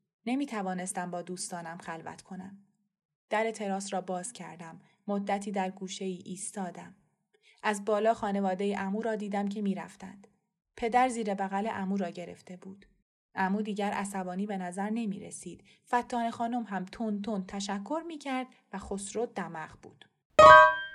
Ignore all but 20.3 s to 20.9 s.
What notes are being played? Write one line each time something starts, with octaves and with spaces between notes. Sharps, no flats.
D#5 B5 C#6 G6